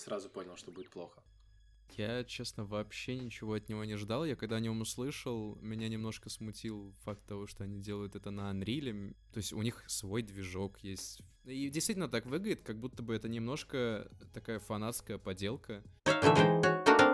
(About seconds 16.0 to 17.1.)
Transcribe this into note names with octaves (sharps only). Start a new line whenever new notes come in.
D#4 C#5 E5 F5
A#2 D3 E3 A3 E5
E3 G#3 D#4 C5 G5
F#4 C#5
A3 A#3 D4 D#4 F#4 A#4
C4 D4 A#4 F5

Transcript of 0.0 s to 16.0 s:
сразу понял, что будет плохо? Я, честно, вообще ничего от него не ждал. Я когда о нем услышал, меня немножко смутил факт того, что они делают это на Unreal. То есть у них свой движок есть. И действительно так выглядит, как будто бы это немножко такая фанатская поделка.